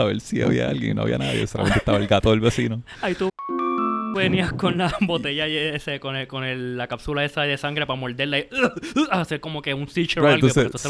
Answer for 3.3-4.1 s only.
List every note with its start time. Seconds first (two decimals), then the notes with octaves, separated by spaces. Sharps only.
3.39 C#6
3.49 C4 F4
3.59 D6
3.78 A3 E6